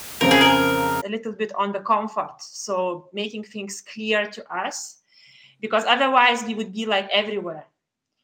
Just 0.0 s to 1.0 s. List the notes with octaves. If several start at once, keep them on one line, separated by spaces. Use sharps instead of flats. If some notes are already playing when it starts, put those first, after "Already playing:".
F2 C#3 F3 C4 A#4
G#4
A#4